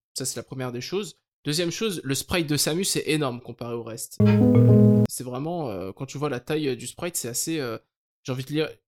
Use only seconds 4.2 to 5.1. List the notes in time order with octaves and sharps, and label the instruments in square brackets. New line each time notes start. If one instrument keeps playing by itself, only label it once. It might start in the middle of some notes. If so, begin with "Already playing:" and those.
Already playing: [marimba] A2 [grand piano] G#3
[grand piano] B3
[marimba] A#2
[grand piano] G#3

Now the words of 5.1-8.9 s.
C'est vraiment, euh, quand tu vois la taille euh, du sprite, c'est assez, euh, j'ai envie de dire,